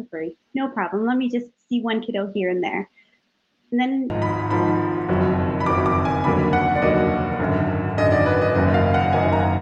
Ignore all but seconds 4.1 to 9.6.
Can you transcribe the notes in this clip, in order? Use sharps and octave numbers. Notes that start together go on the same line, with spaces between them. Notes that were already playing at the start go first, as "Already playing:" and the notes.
Already playing: G#1 G#2 F3 A#5
B5
G#1 G#2 F3 B5
F#1 F2 D#3 F#3
B5
F#1 F2 D#3 F#3 D6
D6
G#5
F1 D#2 D3 F#3 A#3 B5
F#5
D5
F1 D#2 D3 F#3 A#3 D#5
G#1 F#2 D3
G#1 F#2 D3 D#5
D5
B4
D#5
F#1 F#2 D#3 A#3 D#4 D#5
F5
F#5
F#1 F#2 D#3 A#3 D#4 G#5
A#5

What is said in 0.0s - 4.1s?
for free, no problem. Let me just see one kiddo here and there. And then